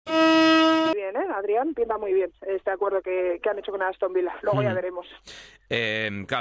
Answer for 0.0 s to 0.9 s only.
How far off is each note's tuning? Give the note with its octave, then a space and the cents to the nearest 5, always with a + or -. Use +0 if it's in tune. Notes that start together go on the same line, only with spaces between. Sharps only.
E4 -45